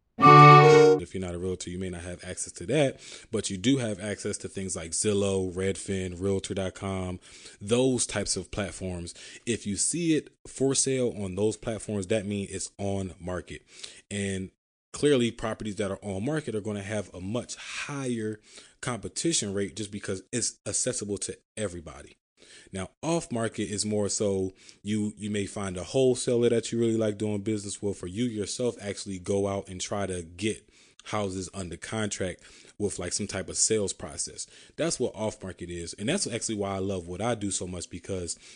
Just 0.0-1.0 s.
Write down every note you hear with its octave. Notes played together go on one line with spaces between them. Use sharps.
D3 F#4 D6
A#4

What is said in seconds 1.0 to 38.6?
If you're not a realtor, you may not have access to that, but you do have access to things like Zillow, Redfin, Realtor.com, those types of platforms. If you see it for sale on those platforms, that means it's on market. And clearly properties that are on market are going to have a much higher competition rate just because it's accessible to everybody. Now, off market is more so you you may find a wholesaler that you really like doing business with, or you yourself actually go out and try to get houses under contract with like some type of sales process. That's what off market is. And that's actually why I love what I do so much because